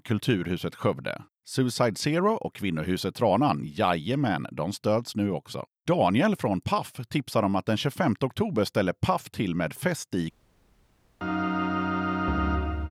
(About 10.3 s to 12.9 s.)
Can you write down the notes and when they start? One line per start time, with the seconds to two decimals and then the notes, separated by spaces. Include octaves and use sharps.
11.21 F#2 D#4 F5
12.28 D2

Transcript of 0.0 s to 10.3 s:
Kulturhuset Skövde. Suicide Zero och Kvinnohuset Tranan, jajamän, de stöds nu också. Daniel från Paff tipsar om att den 25 oktober ställer Paff till med fest i